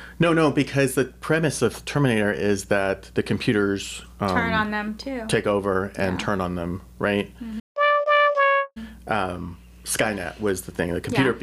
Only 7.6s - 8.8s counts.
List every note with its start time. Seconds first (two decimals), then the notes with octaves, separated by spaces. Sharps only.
7.77 D5
8.06 D5
8.35 C#5